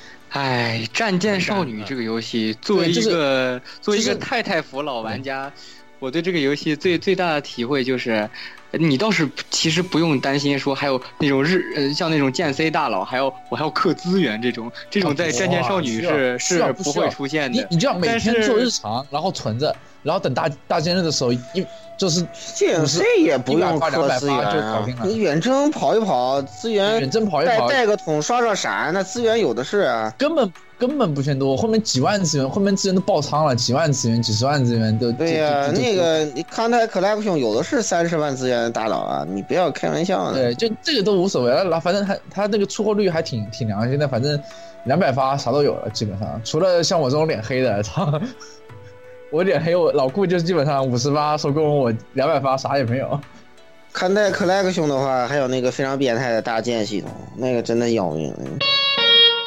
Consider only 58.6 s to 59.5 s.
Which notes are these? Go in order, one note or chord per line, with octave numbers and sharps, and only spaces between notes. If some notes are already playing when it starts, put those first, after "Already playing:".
C#5
A#4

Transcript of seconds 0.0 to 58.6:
哎，《战舰少女》这个游戏，作为一个作为一个太太服老玩家。我对这个游戏最最大的体会就是，你倒是其实不用担心说还有那种日呃像那种剑 C 大佬，还要我还要氪资源这种这种在战舰少女是是不会出现的。你你就要每天做日常，然后存着，然后等大大剑日的时候一 就是剑 C 也不用氪资源，你远征跑一跑资源，远征跑一跑带带个桶刷刷闪，那资源有的是啊，根本。根本不嫌多，后面几万资源，后面资源都爆仓了，几万资源、几十万资源都。对呀，那个你康泰 collection 有的是三十万资源的大佬啊，你不要开玩笑。对，就这个都无所谓了，反正他他那个出货率还挺挺良心的，反正两百发啥都有了，基本上除了像我这种脸黑的，操，我脸黑，我老顾就基本上五十发收工，我两百发啥也没有。看待 collection 的话，还有那个非常变态的大剑系统，那个真的要命。